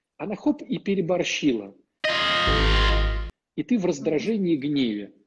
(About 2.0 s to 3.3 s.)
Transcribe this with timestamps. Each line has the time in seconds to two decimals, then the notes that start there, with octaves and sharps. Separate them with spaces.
2.05 F4 D#5
2.47 G#1